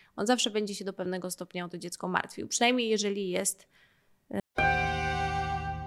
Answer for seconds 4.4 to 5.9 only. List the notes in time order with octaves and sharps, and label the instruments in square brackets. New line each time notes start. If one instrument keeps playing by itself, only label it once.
[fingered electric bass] A1 D#2 [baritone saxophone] G4 [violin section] C5 F#5 [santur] G5